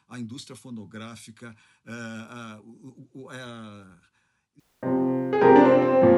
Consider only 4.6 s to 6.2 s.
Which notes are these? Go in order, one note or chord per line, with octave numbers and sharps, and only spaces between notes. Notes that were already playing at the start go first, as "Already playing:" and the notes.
C3 F3
G#4
C3 F3 G4 A#4
D4
C4
C4
A#2 F3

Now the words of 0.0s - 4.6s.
a indústria fonográfica, é, é,